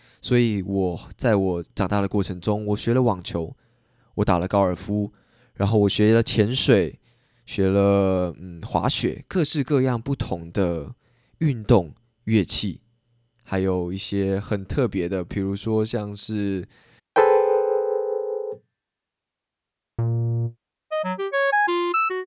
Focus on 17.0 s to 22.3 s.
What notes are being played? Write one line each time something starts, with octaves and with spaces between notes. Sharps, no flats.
G#4 A4 B4 C5 G5
A#2
D#5
F#3
G4
C#5
G#5
F4
E6
F#4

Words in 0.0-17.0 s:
所以我在我长大的过程中，我学了网球，我打了高尔夫。然后我学了潜水，学了嗯滑雪，各式各样不同的运动乐器，还有一些很特别的，比如说像是